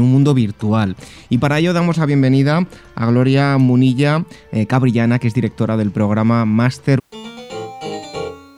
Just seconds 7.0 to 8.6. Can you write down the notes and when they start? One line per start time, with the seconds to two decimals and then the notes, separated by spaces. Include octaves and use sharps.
7.12 A3
7.24 A#3
7.37 B3
7.50 A2 F3 C4
7.81 G#2 D#3 E4
7.92 D#4
8.03 D4
8.14 F2 C3 D#3 C#4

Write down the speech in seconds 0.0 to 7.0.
un mundo virtual. Y para ello damos la bienvenida a Gloria Munilla eh, Cabrillana, que es directora del programa Máster